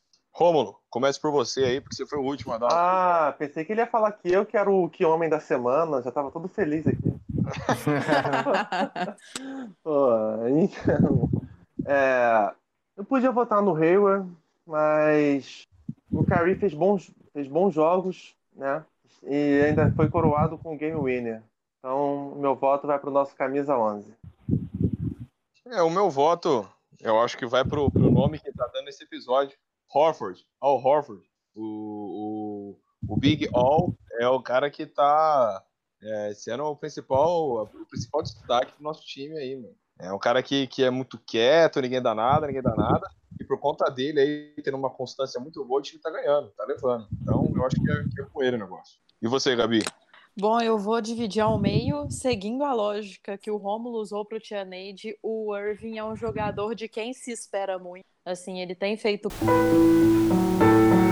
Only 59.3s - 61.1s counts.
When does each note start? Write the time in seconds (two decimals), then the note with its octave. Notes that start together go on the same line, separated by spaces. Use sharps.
59.41 A2
59.48 B4
59.72 E3
60.01 A2
60.31 F#3
60.61 A2 A4
60.91 F#3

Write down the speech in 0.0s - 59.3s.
Rômulo, comece por você aí, porque você foi o último a dar. Ah, pensei que ele ia falar que eu que era o que homem da semana, já tava todo feliz aqui. Pô, então, é, eu podia votar no Hayward, mas o Curry fez bons, fez bons jogos, né? E ainda foi coroado com o Game Winner. Então, meu voto vai para o nosso camisa 11. É, o meu voto eu acho que vai pro, pro nome que tá dando esse episódio. Horford, Al Horford. O, o, o Big All é o cara que tá é, sendo o principal, o principal destaque do nosso time aí, mano. É um cara que, que é muito quieto, ninguém dá nada, ninguém dá nada. E por conta dele aí, tendo uma constância muito boa, o time tá ganhando, tá levando. Então eu acho que é, que é com ele o negócio. E você, Gabi? Bom, eu vou dividir ao meio, seguindo a lógica que o Romulo usou para o Tianeide, o Irving é um jogador de quem se espera muito. Assim, ele tem feito